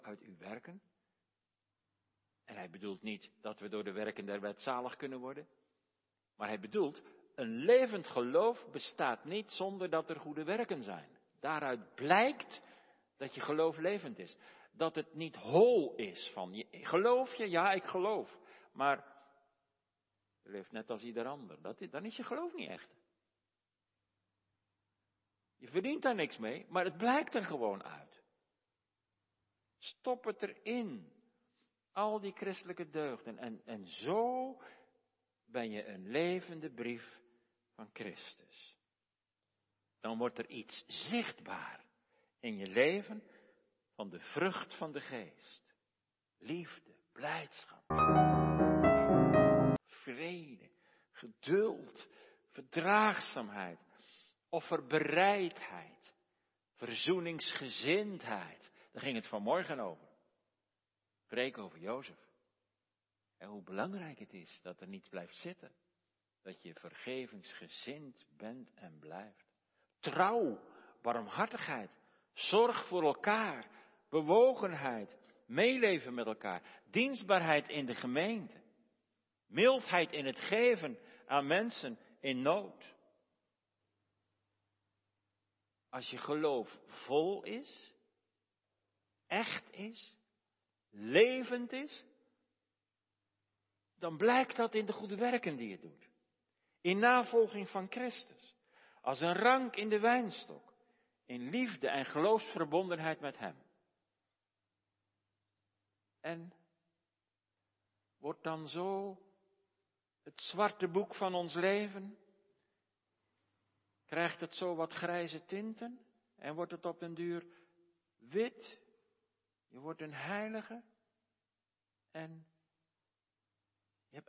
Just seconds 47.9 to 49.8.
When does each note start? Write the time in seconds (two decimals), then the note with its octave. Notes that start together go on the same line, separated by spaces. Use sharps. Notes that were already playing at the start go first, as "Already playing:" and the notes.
Already playing: D#2
47.98 D#6
48.08 D#3 F#3
48.15 F#5
48.33 D#2
48.59 D#3 F#3
48.83 C#2 E5
49.09 C3 D#3 F#3
49.34 C#2 D#5
49.59 C3 D#3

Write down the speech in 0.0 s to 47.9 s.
uit uw werken. En hij bedoelt niet dat we door de werken der wet zalig kunnen worden. Maar hij bedoelt, een levend geloof bestaat niet zonder dat er goede werken zijn. Daaruit blijkt dat je geloof levend is. Dat het niet hol is van, geloof je? Ja, ik geloof. Maar je leeft net als ieder ander. Dat, dan is je geloof niet echt. Je verdient daar niks mee, maar het blijkt er gewoon uit. Stop het erin. Al die christelijke deugden. En, en zo ben je een levende brief van Christus. Dan wordt er iets zichtbaar in je leven van de vrucht van de geest. Liefde, blijdschap,